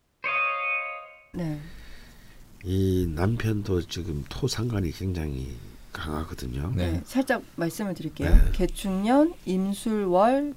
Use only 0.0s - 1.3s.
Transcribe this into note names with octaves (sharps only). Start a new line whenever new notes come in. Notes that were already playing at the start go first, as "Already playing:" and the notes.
C5 C#5 D#5 F5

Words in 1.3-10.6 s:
네. 이 남편도 지금 토 상관이 굉장히 강하거든요. 네. 네. 살짝 말씀을 드릴게요. 네. 개축년, 임술월,